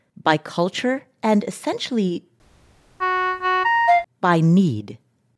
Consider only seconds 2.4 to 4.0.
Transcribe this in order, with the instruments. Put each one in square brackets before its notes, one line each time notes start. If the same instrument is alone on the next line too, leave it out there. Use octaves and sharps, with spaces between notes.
[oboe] F#4
F#4
A#5
[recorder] F5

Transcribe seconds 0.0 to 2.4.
by culture and essentially